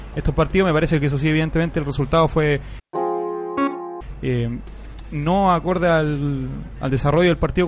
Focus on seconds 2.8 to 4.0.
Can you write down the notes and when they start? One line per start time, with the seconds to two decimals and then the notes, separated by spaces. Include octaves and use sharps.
2.93 F3 G#3 C4 F4
3.57 C#4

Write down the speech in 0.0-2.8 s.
estos partidos. Me parece que eso sí, evidentemente el resultado fue